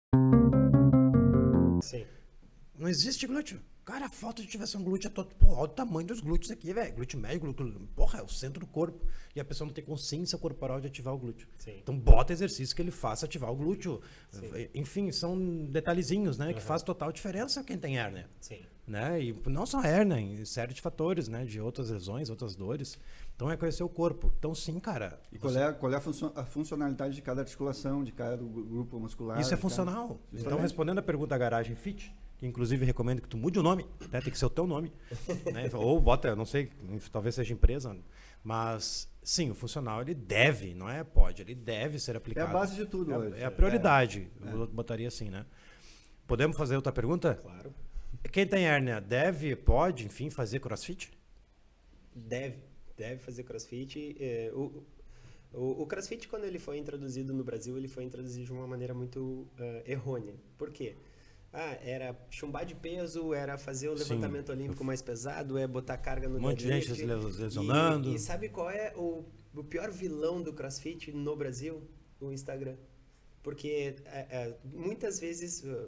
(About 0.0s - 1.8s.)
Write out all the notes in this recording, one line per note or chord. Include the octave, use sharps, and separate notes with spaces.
C3
C#2 A#3
C#2 C4
C3 C#4
C3 C4
F#1 A#3
C3
F2